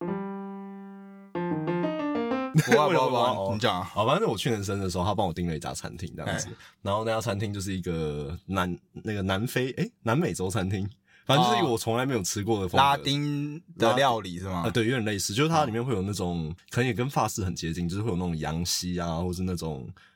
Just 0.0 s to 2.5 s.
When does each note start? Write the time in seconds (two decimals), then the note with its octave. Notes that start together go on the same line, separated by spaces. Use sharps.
0.01 F3
0.08 G3
1.35 F3
1.51 D#3
1.67 F3
1.83 D#4
1.99 D4
2.15 A#3
2.31 C4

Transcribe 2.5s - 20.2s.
不啊 不啊不啊哦你讲啊。好，反正我去年生日的时候，他帮我订了一家餐厅这样子哎，然后那家餐厅就是一个南那个南非哎南美洲餐厅，反正就是一个我从来没有吃过的拉丁的料理是吗？啊，？对，有点类似，就是它里面会有那种，可能也跟法式很接近，就是会有那种羊膝啊，或是那种